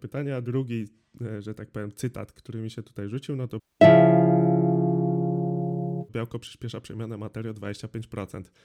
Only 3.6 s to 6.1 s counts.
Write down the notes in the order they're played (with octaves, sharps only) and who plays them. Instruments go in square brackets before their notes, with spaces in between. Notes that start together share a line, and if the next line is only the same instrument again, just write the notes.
[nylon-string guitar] C#3 F3 E4 E5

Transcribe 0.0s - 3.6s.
pytanie, a drugi, e, że tak powiem, cytat, który mi się tutaj rzucił, no to